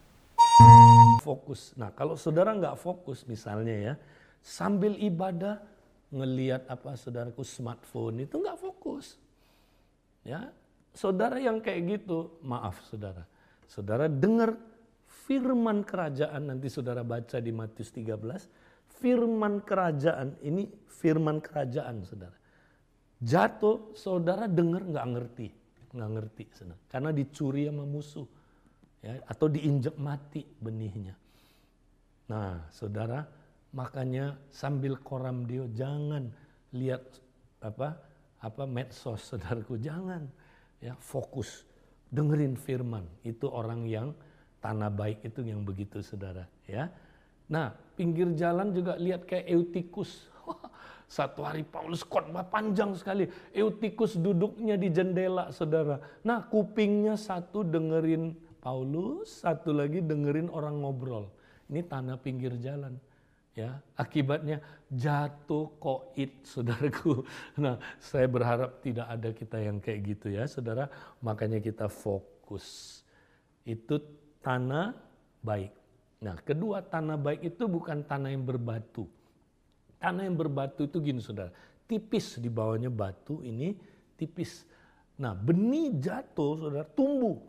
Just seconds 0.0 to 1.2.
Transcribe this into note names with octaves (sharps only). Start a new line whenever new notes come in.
A#5
A#2